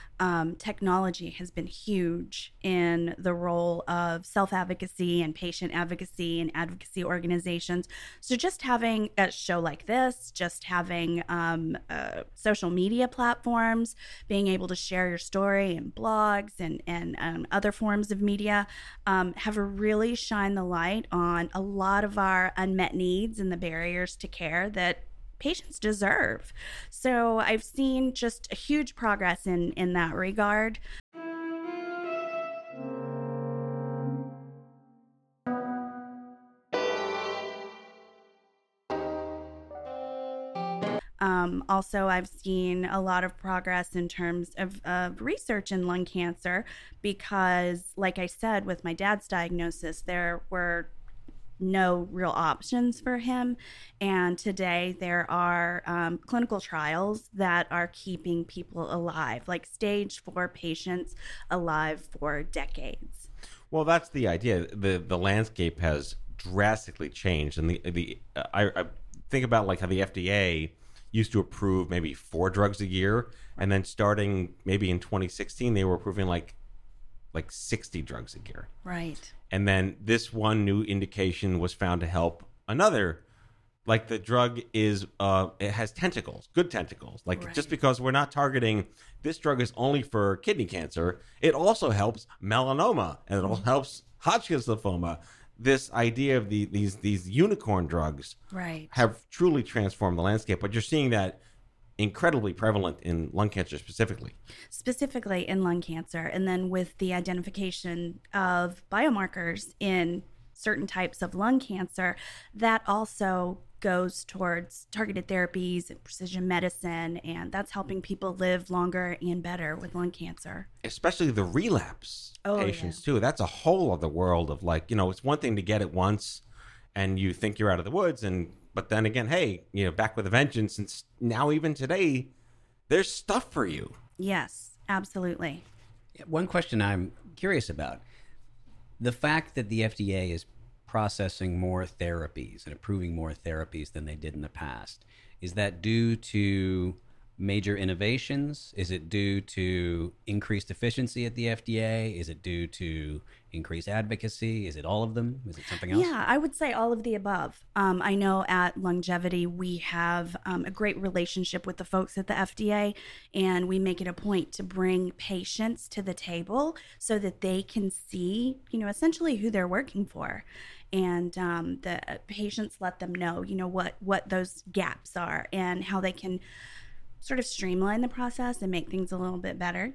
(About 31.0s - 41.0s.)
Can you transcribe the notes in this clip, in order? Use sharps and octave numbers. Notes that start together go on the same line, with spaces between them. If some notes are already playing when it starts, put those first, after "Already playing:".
E4
F4
E5
C#3 A#3 C4
B3
F#2 G#3 A3 G4 B4
D#2 D#4 G4 C5
D5 F#5
C4
F3 G4
B1 C#3 G#3